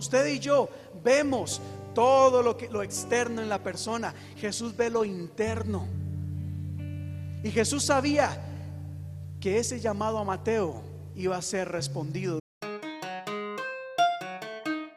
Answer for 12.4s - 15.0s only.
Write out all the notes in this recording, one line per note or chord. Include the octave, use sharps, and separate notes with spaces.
G#3
D#4
F#3
G#3
C5
F5
F#3
A3
D#4